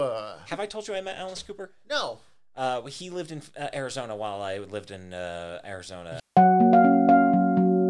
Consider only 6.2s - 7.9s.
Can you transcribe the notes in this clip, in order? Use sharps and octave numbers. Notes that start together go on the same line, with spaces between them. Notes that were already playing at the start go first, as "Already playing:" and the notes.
F#3 F#5
A#3
F5
C#4
C#4 F5
F#3
F#3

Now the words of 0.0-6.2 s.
Uh, Have I told you I met Alice Cooper? no, Uh, he lived in uh, Arizona while I lived in uh, Arizona.